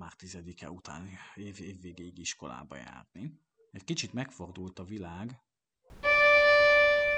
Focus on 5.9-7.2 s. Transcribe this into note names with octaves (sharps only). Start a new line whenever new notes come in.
D5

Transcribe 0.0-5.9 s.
már tizedike után év, évvégéig iskolába járni. Egy kicsit megfordult a világ,